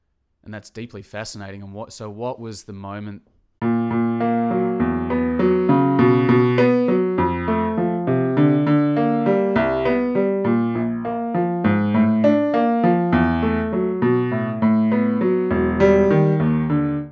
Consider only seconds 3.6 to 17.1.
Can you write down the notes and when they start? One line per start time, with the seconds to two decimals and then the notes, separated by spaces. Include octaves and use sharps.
3.62 A#2
3.91 A#2
4.20 A#3
4.51 F#3
4.80 E2
5.10 B3
5.39 F#3
5.69 C#3
5.99 B2
6.29 B2
6.58 B3
6.88 F#3
7.18 F2
7.48 A3
7.78 F3
8.07 C3
8.37 D3
8.67 D3
8.96 A#3
9.26 G3
9.56 C2
9.85 B3
10.15 G3
10.45 A#2
10.75 A#1
11.05 A#3
11.34 F3
11.64 G#2
11.94 A2
12.24 D4
12.54 A#3
12.84 F3
13.13 E2
13.42 A3
13.73 F#3
14.02 B2
14.31 A2
14.62 A2
14.92 B3
15.21 F#3
15.51 E1
15.80 G3
16.10 D#3
16.40 D#2
16.70 D3